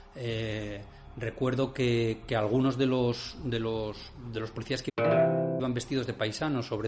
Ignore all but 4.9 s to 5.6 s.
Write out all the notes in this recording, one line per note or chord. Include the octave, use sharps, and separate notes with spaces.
A#2
E3
C3